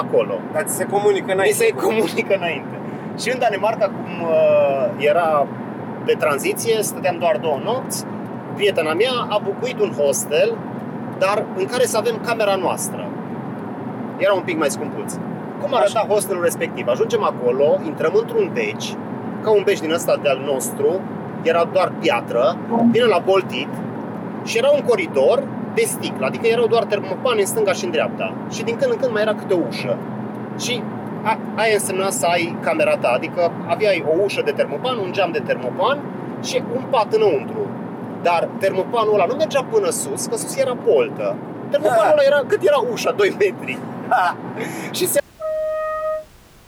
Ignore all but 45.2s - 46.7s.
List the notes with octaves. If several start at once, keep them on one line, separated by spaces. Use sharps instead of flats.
D#5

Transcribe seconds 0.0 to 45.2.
acolo. Dar ți se comunică Mi înainte. se comunică înainte. Și în Danemarca, cum uh, era de tranziție, stăteam doar două nopți, prietena mea a bucuit un hostel, dar în care să avem camera noastră. Era un pic mai scumpuț. Cum arăta hostelul respectiv? Ajungem acolo, intrăm într-un beci, ca un beci din ăsta de al nostru, era doar piatră, vine la boltit și era un coridor de sticlă, adică erau doar termopane în stânga și în dreapta. Și din când în când mai era câte o ușă. Și a, aia însemna să ai camera ta, adică aveai o ușă de termopan, un geam de termopan și un pat înăuntru. Dar termopanul ăla nu mergea până sus, că sus era poltă. Termopanul ăla era, cât era ușa? 2 metri. și se